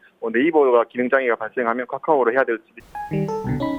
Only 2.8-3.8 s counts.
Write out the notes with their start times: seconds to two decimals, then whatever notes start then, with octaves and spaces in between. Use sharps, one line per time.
2.95 G#5
3.11 D#3 G3
3.28 A4
3.44 C2 B2 D3
3.60 C#4 D#4 B5